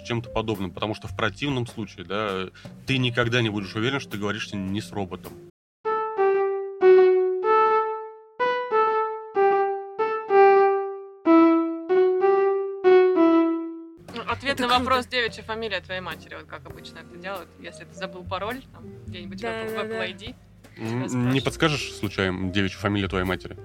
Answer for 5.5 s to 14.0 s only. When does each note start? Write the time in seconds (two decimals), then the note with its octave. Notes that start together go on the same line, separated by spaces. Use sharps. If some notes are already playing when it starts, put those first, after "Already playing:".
5.85 A4
6.18 G4
6.82 F#4
7.45 A4
8.40 B4
8.72 A4
9.35 G4
9.99 A4
10.31 G4
11.26 E4
11.90 F#4
12.21 G4
12.85 F#4
13.16 E4